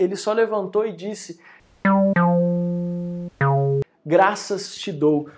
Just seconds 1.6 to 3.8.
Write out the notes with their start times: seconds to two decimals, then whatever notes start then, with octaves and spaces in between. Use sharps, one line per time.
1.85 G3
2.16 F3
3.41 C#3